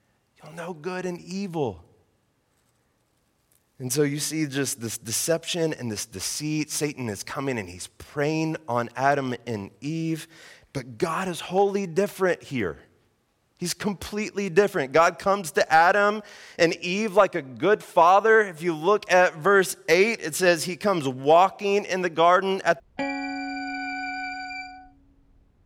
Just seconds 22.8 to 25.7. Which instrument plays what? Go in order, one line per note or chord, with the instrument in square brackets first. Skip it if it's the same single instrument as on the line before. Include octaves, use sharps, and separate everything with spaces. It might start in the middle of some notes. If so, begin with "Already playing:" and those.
[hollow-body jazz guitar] C#4 [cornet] F#5 [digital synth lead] D7